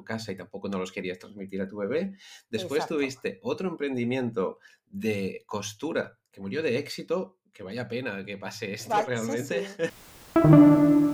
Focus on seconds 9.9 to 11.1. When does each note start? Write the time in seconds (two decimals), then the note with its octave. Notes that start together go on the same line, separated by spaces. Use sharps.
10.36 E4
10.44 D#3
10.53 D4